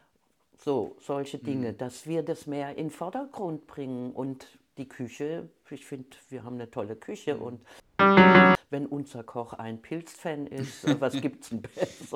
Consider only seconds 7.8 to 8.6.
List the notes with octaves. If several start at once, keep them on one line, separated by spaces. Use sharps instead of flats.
G3
F#3
F#3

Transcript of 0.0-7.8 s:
So, solche Dinge, dass wir das mehr in den Vordergrund bringen und die Küche, ich finde, wir haben eine tolle Küche und